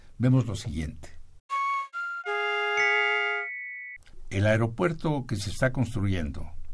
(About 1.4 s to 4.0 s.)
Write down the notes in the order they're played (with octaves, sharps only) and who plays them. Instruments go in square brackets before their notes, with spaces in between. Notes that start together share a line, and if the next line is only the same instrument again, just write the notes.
[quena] C#6
F6
[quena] G#4 [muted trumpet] F5
[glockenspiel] B6 C#7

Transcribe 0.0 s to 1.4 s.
vemos lo siguiente.